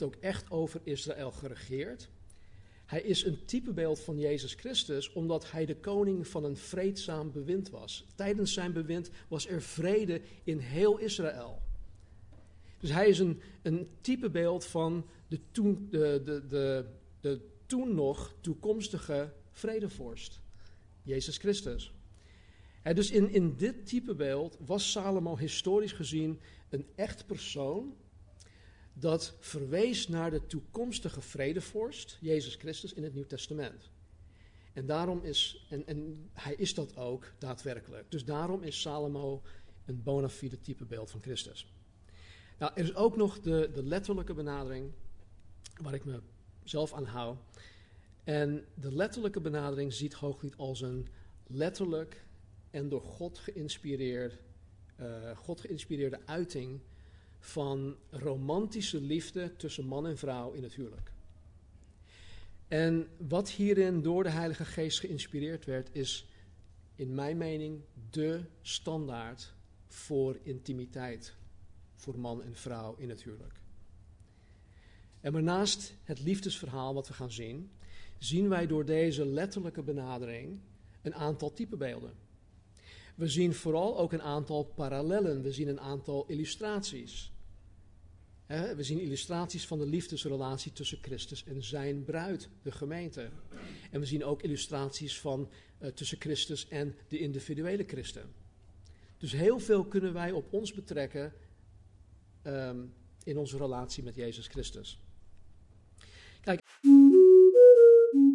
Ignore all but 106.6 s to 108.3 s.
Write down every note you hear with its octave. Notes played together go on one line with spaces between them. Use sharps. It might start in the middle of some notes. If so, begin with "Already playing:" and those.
C#4
F#4
B4
A#4
C#4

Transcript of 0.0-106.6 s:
ook echt over Israël geregeerd. Hij is een typebeeld van Jezus Christus, omdat hij de koning van een vreedzaam bewind was. Tijdens zijn bewind was er vrede in heel Israël. Dus hij is een, een typebeeld van de toen, de, de, de, de toen nog toekomstige vredevorst, Jezus Christus. dus in, in dit typebeeld was Salomo historisch gezien een echt persoon dat verwees naar de toekomstige vredevorst, Jezus Christus, in het Nieuw Testament. En daarom is, en, en hij is dat ook daadwerkelijk. Dus daarom is Salomo een bona fide typebeeld van Christus. Nou, er is ook nog de, de letterlijke benadering, waar ik me zelf aan hou. En de letterlijke benadering ziet Hooglied als een letterlijk en door God geïnspireerd, uh, God geïnspireerde uiting van romantische liefde tussen man en vrouw in het huwelijk. En wat hierin door de Heilige Geest geïnspireerd werd, is in mijn mening de standaard voor intimiteit voor man en vrouw in het huwelijk. En maar naast het liefdesverhaal wat we gaan zien, zien wij door deze letterlijke benadering een aantal typebeelden. We zien vooral ook een aantal parallellen, we zien een aantal illustraties. We zien illustraties van de liefdesrelatie tussen Christus en zijn bruid, de gemeente. En we zien ook illustraties van uh, tussen Christus en de individuele christen. Dus heel veel kunnen wij op ons betrekken um, in onze relatie met Jezus Christus. Kijk,